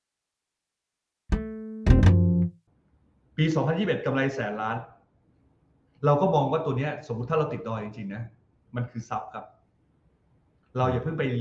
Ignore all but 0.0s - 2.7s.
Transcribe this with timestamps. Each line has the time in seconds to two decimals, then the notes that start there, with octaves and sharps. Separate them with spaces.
1.32 A3
1.86 D#1 C4
2.03 F#2 F3